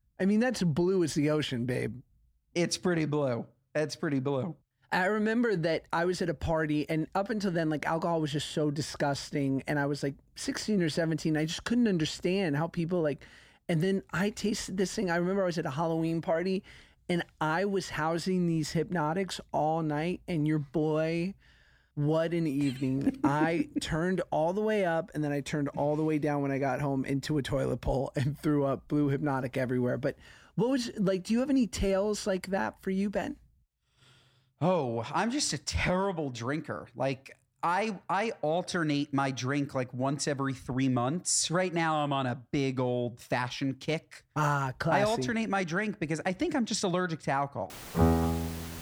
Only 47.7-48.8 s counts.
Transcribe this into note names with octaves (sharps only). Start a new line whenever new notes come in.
E2